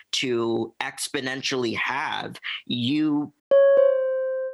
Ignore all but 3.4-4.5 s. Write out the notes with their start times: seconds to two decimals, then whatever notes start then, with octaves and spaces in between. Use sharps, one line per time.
3.51 C#5
3.77 C5